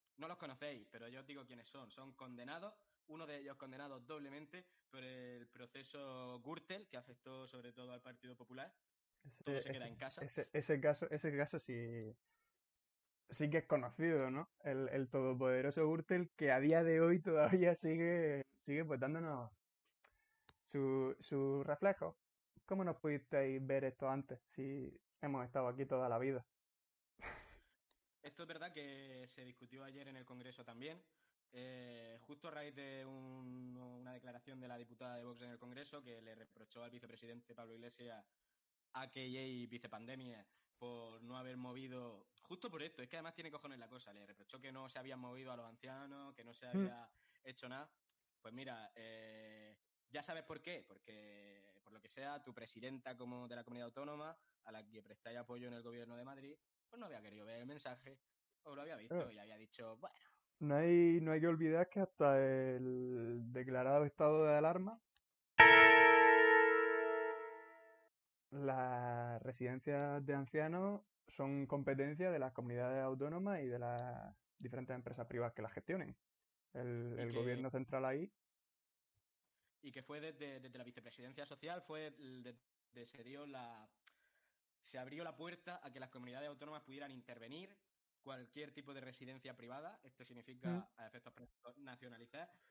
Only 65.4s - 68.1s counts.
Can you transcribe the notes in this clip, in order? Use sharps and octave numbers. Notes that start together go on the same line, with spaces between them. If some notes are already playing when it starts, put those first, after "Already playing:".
E4 A4 A#4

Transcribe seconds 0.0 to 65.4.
No los conocéis, pero yo os digo quiénes son. Son condenados, uno de ellos condenado doblemente por el proceso Gürtel, que afectó sobre todo al Partido Popular. todo se queda en casa. Ese, caso, ese caso sí, sí que es conocido, ¿no? El, todopoderoso Gürtel que a día de hoy todavía sigue, sigue pues dándonos su, su reflejo. ¿Cómo nos pudisteis ver esto antes si hemos estado aquí toda la vida? Esto es verdad que se discutió ayer en el Congreso también, eh, justo a raíz de una declaración de la diputada de Vox en el Congreso que le reprochó al vicepresidente Pablo Iglesias a que y vicepandemia por no haber movido, justo por esto, es que además tiene cojones la cosa, le reprochó que no se habían movido a los ancianos, que no se mm. había hecho nada. Pues mira, eh, ya sabes por qué, porque por lo que sea, tu presidenta como de la comunidad autónoma, a la que prestáis apoyo en el gobierno de Madrid, pues no había querido ver el mensaje, o lo había visto y había dicho, bueno. No hay, no hay que olvidar que hasta el declarado estado de alarma,